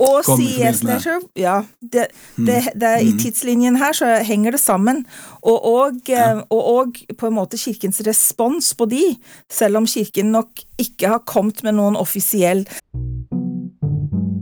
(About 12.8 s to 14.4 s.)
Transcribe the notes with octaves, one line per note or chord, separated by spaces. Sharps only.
B1
C#3 F3 F#3 B3
F#1 A2 D3 D#3
G2 F#3 G#3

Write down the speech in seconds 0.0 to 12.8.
og det. CS-letter Ja, det, det, Mm. det, i tidslinjen her så henger det sammen. Og, og, ja. og, og på en måte kirkens respons på de, selv om kirken nok ikke har kommet med noen offisiell,